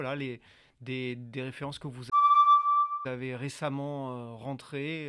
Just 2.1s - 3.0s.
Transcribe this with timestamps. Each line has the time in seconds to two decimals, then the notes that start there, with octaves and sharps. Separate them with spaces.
2.12 D6
2.22 D6
2.33 D6